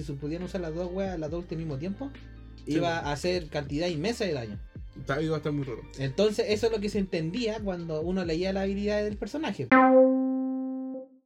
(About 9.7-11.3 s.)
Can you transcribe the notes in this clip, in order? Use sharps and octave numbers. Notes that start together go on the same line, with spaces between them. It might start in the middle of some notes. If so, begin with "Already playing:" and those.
C4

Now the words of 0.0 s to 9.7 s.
se podían usar las dos weas, las dos al mismo tiempo, Sí, iba bueno. a hacer cantidad inmensa de daño. Está, iba a estar muy raro. Entonces eso es lo que se entendía cuando uno leía la habilidad del personaje.